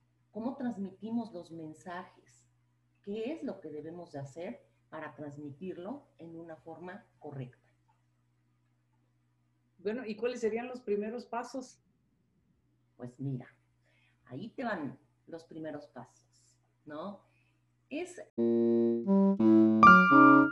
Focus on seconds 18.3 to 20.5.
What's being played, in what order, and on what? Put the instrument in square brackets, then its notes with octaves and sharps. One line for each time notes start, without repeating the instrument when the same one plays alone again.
[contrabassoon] A#2
[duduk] G3
[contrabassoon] A2 [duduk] E4
[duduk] F#3 [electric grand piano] D6 F6
[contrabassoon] C#3 [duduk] D#4